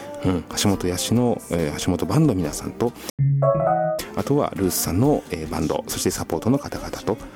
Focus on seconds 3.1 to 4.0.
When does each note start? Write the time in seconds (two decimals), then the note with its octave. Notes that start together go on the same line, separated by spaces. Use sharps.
3.19 C#3
3.42 C#5 E5
3.55 E3
3.60 E5
3.67 D#5 F#5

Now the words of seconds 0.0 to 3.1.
うん、橋本康の、えー橋本バンド皆さんと